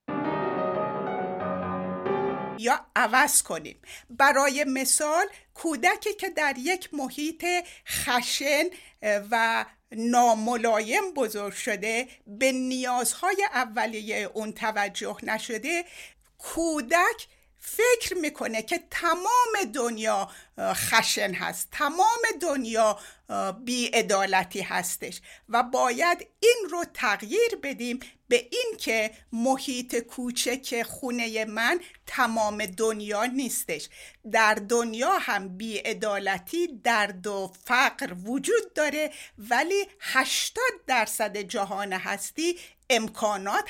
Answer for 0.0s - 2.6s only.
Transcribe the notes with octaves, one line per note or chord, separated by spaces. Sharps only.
C2 D4
D#4
C2
F#4
F#3 D#5
C2 D#5
C2
F#5
F#3
F#2 D#5
F#2
F#3
C2 G4
C2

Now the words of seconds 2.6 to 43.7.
یا عوض کنیم. برای مثال کودکی که در یک محیط خشن و ناملایم بزرگ شده به نیازهای اولیه اون توجه نشده کودک فکر می‌کنه که تمام دنیا خشن هست. تمام دنیا بیعدالتی هستش و باید این رو تغییر بدیم به این که محیط کوچک خونه من تمام دنیا نیستش. در دنیا هم بیعدالتی درد و فقر وجود داره ولی 80 درصد جهان هستی امکانات